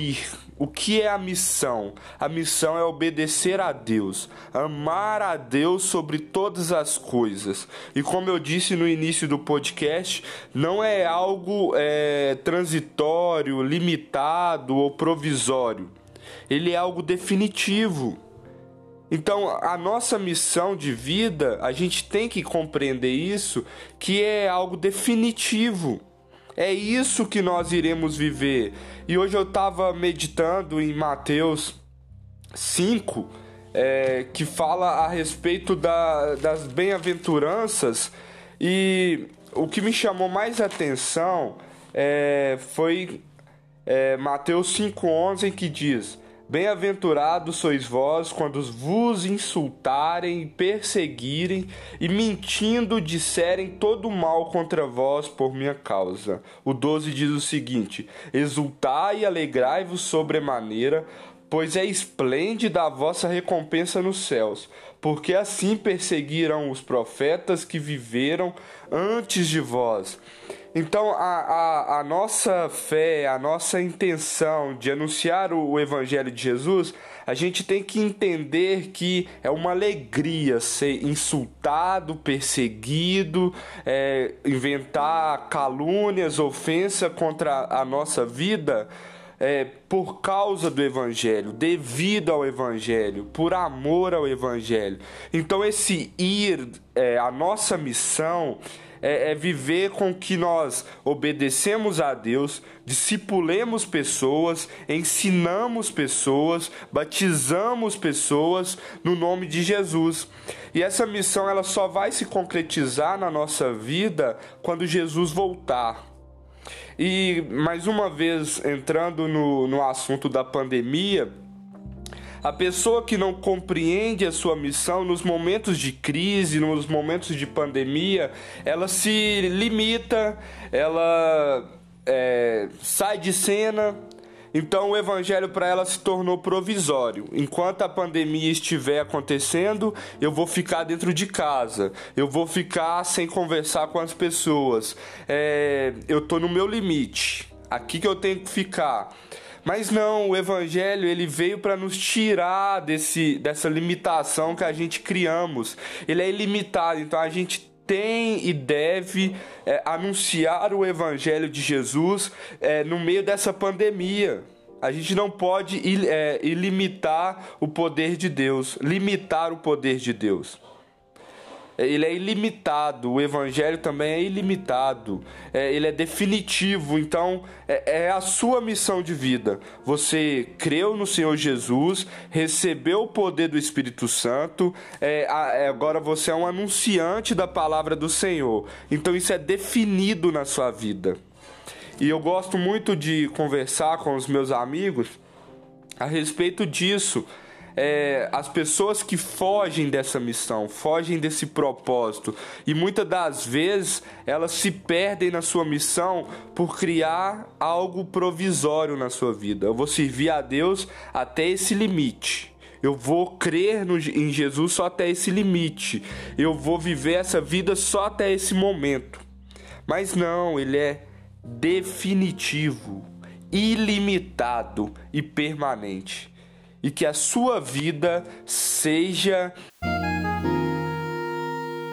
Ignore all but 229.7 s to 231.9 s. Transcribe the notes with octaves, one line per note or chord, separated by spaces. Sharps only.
F2 F3 A#3 D#4 F5
G#5
G#4
D#3 C4 F4 A#4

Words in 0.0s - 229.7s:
ir, o que é a missão. A missão é obedecer a Deus, amar a Deus sobre todas as coisas. E como eu disse no início do podcast, não é algo é, transitório, limitado ou provisório. Ele é algo definitivo. Então, a nossa missão de vida, a gente tem que compreender isso, que é algo definitivo. É isso que nós iremos viver. E hoje eu estava meditando em Mateus 5, é, que fala a respeito da, das bem-aventuranças, e o que me chamou mais atenção é, foi é, Mateus 5,11, que diz Bem-aventurados sois vós quando vos insultarem, perseguirem e mentindo disserem todo mal contra vós por minha causa. O 12 diz o seguinte: Exultai e alegrai-vos sobremaneira, pois é esplêndida a vossa recompensa nos céus, porque assim perseguiram os profetas que viveram antes de vós. Então, a, a, a, nossa fé, a nossa intenção de anunciar o, o, Evangelho de Jesus, a gente tem que entender que é uma alegria ser insultado, perseguido, é, inventar calúnias, ofensa contra a nossa vida. é, por causa do Evangelho, devido ao Evangelho, por amor ao Evangelho. Então, esse ir, é, a nossa missão é, é, viver com que nós obedecemos a Deus, discipulemos pessoas, ensinamos pessoas, batizamos pessoas no nome de Jesus. E essa missão ela só vai se concretizar na nossa vida quando Jesus voltar. E mais uma vez entrando no, no assunto da pandemia, a pessoa que não compreende a sua missão nos momentos de crise, nos momentos de pandemia, ela se limita, ela é, sai de cena. Então o evangelho para ela se tornou provisório. Enquanto a pandemia estiver acontecendo, eu vou ficar dentro de casa, eu vou ficar sem conversar com as pessoas. É, eu tô no meu limite. Aqui que eu tenho que ficar. Mas não, o evangelho ele veio para nos tirar desse, dessa limitação que a gente criamos. Ele é ilimitado, então a gente tem e deve é, anunciar o evangelho de Jesus é, no meio dessa pandemia. A gente não pode é, ilimitar o poder de Deus, limitar o poder de Deus ele é ilimitado, o evangelho também é ilimitado, é, ele é definitivo, então é, é, a sua missão de vida. Você creu no Senhor Jesus, recebeu o poder do Espírito Santo, é, é, agora você é um anunciante da palavra do Senhor, então isso é definido na sua vida. E eu gosto muito de conversar com os meus amigos a respeito disso é, as pessoas que fogem dessa missão, fogem desse propósito, e muitas das vezes elas se perdem na sua missão por criar algo provisório na sua vida. Eu vou servir a Deus até esse limite. Eu vou crer no, em Jesus só até esse limite. Eu vou viver essa vida só até esse momento. Mas não, ele é definitivo, ilimitado e permanente e que a sua vida seja